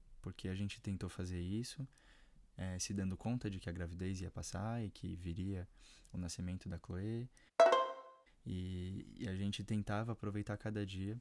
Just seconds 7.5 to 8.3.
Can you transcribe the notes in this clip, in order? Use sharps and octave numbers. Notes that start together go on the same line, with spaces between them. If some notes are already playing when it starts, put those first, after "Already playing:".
E5
F#4
C5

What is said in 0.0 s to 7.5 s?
porque a gente tentou fazer isso, é, se dando conta de que a gravidez ia passar e que viria o nascimento da Chloe,